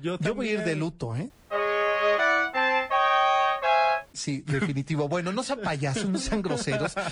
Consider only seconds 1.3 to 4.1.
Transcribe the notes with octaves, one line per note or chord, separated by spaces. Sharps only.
G#3 C#5 D#5
E4 D5 F#5
C4 A5
C#5 D#5 G5
C5 C#5 E5 F5 G#5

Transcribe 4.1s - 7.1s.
Sí, definitivo. Bueno, no sean payasos, no sean groseros.